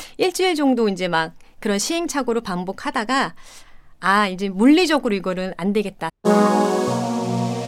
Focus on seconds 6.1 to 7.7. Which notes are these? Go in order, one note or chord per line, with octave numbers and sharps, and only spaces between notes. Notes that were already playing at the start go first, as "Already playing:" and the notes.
F#3 G#3 B3 D#4 F#4 C#5
B2 F#3 A#3